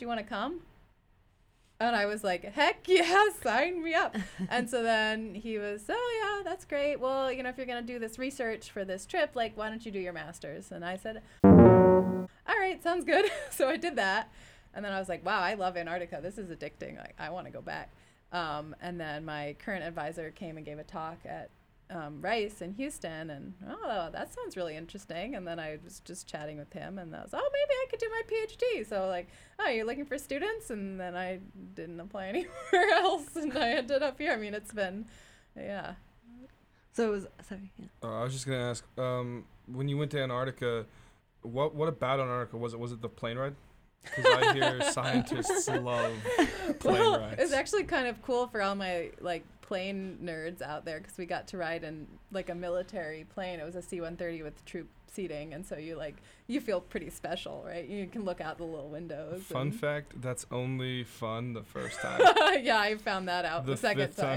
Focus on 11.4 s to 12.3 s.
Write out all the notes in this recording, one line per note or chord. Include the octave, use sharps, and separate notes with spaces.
G2
F2
A#2
F#3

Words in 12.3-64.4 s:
All right, sounds good. so I did that. And then I was like, Wow, I love Antarctica. This is addicting. Like, I want to go back. Um, and then my current advisor came and gave a talk at um, Rice in Houston, and oh, that sounds really interesting. And then I was just chatting with him, and I was, oh, maybe I could do my PhD. So like, oh, you're looking for students, and then I didn't apply anywhere else, and I ended up here. I mean, it's been, yeah. So it was sorry. Yeah. Uh, I was just gonna ask, um, when you went to Antarctica, what what about Antarctica was it? Was it the plane ride? Because I hear scientists love plane well, rides. it's actually kind of cool for all my like plane nerds out there because we got to ride in like a military plane. It was a C-130 with troop seating, and so you like you feel pretty special, right? You can look out the little windows. Fun fact: that's only fun the first time. yeah, I found that out the, the second fifth time.